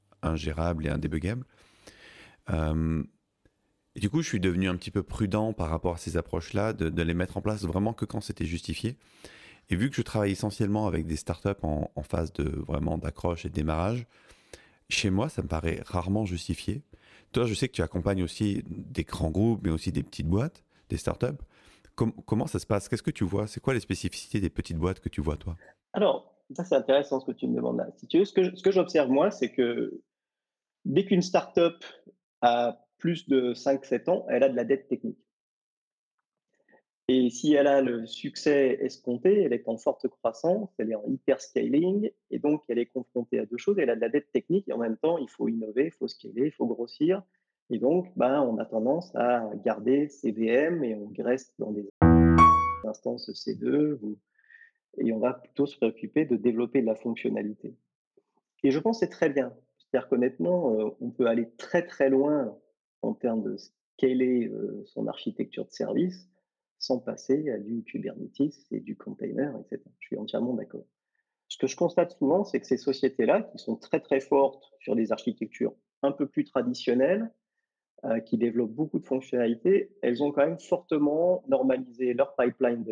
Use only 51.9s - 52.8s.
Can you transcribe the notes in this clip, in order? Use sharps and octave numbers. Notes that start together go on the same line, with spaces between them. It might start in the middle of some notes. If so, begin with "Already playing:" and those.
E2
C#6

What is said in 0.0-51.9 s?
ingérables et indébugables. Euh, et du coup, je suis devenu un petit peu prudent par rapport à ces approches-là, de, les mettre en place vraiment que quand c'était justifié. Et vu que je travaille essentiellement avec des startups en, phase de vraiment d'accroche et de démarrage, chez moi, ça me paraît rarement justifié. Toi, je sais que tu accompagnes aussi des grands groupes, mais aussi des petites boîtes, des startups. comment ça se passe? Qu'est-ce que tu vois? C'est quoi les spécificités des petites boîtes que tu vois, toi? Alors, ça, c'est intéressant ce que tu me demandes là. Si tu ce que j'observe, moi, c'est que dès qu'une startup a plus de 5-7 ans, elle a de la dette technique. Et si elle a le succès escompté, elle est en forte croissance, elle est en hyper scaling, et donc elle est confrontée à deux choses. Elle a de la dette technique, et en même temps, il faut innover, il faut scaler, il faut grossir. Et donc, ben, on a tendance à garder ses VM et on reste dans des